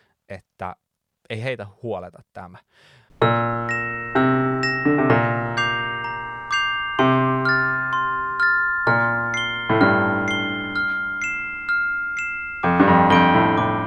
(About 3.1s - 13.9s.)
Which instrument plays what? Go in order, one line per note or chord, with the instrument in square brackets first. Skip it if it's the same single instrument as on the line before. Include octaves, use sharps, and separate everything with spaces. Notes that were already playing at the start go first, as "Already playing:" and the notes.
[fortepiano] A#2 [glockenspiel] E6
[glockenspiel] A#6 E7
[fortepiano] C3 [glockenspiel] E6
[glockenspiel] A#6 E7
[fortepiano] D3
C3
[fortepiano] A#2 [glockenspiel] A#5
[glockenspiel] D6 G6 C7 F7
A#5
D6 G6 C7 F7
[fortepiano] C3 [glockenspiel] C6
[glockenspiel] F6 A6
C6
F6 A6
[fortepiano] A#2 [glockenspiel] F6
[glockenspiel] C7 G7
[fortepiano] A2
[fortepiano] G2 [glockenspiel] F6
[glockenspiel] C7 G7
F6
C7 E7
F6
C7 E7
[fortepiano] F2 [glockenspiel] D6
[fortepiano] G2
F2
[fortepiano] F2 [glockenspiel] G6 D7 G7
[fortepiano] A2
[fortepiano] A2 [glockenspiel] D6